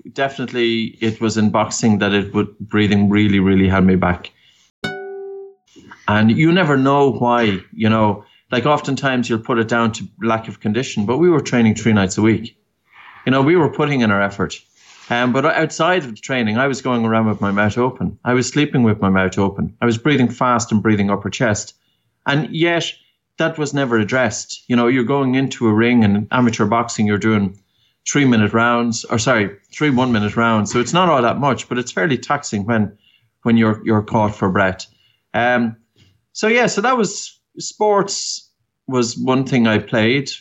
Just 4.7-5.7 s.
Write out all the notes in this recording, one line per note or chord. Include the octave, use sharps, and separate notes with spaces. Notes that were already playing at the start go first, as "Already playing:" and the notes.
G4 F#5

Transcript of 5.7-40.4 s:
And you never know why, you know, like oftentimes you'll put it down to lack of condition, but we were training three nights a week. You know, we were putting in our effort. Um, but outside of the training, I was going around with my mouth open. I was sleeping with my mouth open. I was breathing fast and breathing upper chest. And yet, that was never addressed. You know, you're going into a ring and amateur boxing, you're doing three minute rounds, or sorry, three one minute rounds. So it's not all that much, but it's fairly taxing when when you're you're caught for breath. Um, so yeah, so that was sports was one thing I played.